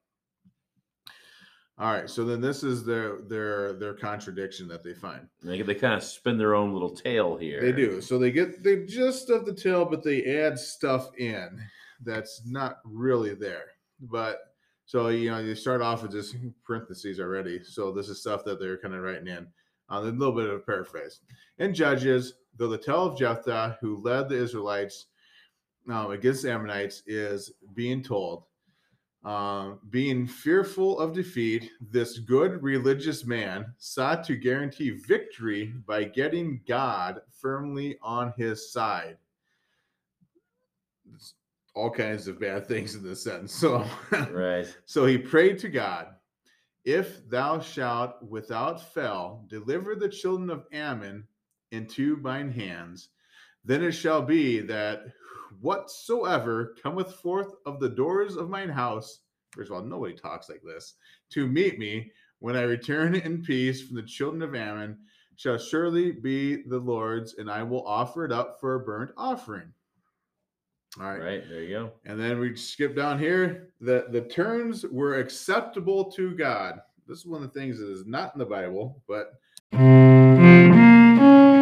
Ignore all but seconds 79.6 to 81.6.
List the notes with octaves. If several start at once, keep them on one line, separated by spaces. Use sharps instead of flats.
C3
F3
A#3
C#4